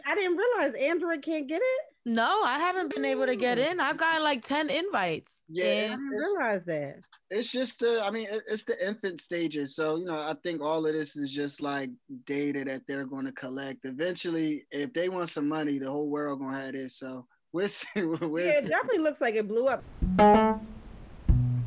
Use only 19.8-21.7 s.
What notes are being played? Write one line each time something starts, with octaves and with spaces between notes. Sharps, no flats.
F#3
G#3
A3
B2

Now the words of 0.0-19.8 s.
I didn't realize Android can't get it. No, I haven't been able to get in. I've gotten like 10 invites. Yeah, I didn't realize that. It's just, uh, I mean, it's the infant stages. So, you know, I think all of this is just like data that they're going to collect. Eventually, if they want some money, the whole world going to have this. So, We'll yeah, it definitely looks like it blew up.